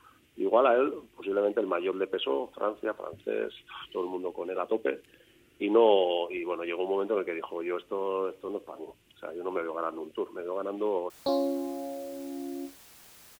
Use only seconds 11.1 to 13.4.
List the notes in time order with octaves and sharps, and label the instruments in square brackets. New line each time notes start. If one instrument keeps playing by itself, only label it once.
[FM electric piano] C#4 F4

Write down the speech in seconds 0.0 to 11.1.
Igual a él, posiblemente el mayor le pesó, Francia, francés, todo el mundo con él a tope, y no y bueno llegó un momento en el que dijo yo esto esto no es para mí o sea yo no me veo ganando un tour me veo ganando